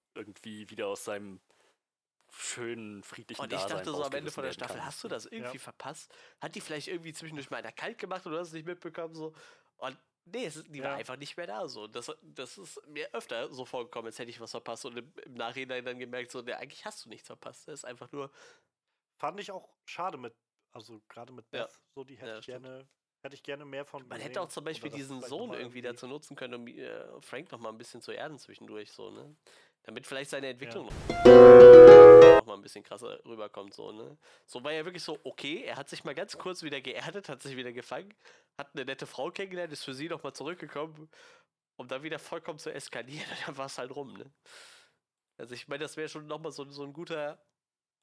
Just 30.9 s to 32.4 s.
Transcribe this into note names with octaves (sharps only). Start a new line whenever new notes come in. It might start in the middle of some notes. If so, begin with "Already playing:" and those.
F5
B2 C4 G4 B5
B3
E4 B5
G#4 D5
C5 D#5 E5 A#5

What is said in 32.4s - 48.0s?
noch mal ein bisschen krasser rüberkommt, so, ne? So war ja wirklich so, okay, er hat sich mal ganz kurz wieder geerdet, hat sich wieder gefangen, hat eine nette Frau kennengelernt, ist für sie noch mal zurückgekommen um dann wieder vollkommen zu eskalieren, dann war es halt rum, ne? Also ich meine, das wäre schon nochmal so, so ein guter